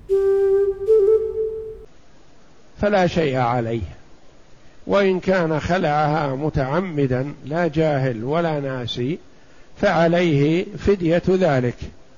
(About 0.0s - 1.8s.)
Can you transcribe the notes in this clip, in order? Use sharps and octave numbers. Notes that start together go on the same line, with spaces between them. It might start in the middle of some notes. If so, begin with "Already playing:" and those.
G4
A4
G4
A4